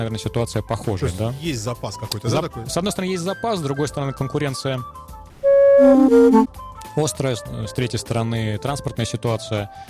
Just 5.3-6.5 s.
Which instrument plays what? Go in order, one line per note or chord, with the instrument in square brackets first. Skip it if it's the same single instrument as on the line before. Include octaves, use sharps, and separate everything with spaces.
[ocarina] C#5
[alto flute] C4
[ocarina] D4
[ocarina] C4 [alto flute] A#4
[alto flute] A3